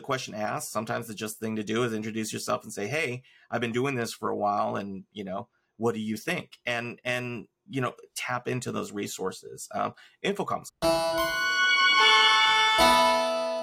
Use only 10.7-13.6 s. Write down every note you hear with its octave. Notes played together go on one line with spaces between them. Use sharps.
E3
C6 C#6 F#6
A4
B3 E4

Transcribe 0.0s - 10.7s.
question asked. Sometimes the just thing to do is introduce yourself and say, "Hey, I've been doing this for a while, and you know, what do you think?" And and you know, tap into those resources. Um, InfoComm's